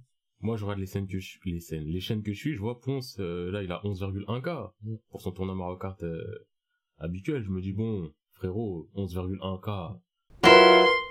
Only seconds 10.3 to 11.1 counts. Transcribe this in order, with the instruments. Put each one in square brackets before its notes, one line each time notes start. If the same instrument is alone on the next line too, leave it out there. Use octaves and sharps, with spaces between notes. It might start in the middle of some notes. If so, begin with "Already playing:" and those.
[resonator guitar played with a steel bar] F#3 E4 [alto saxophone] F4 [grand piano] A#4 B4 [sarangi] C6